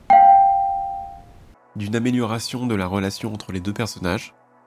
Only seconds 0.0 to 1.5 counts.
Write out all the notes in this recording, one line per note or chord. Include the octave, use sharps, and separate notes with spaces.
F5 G5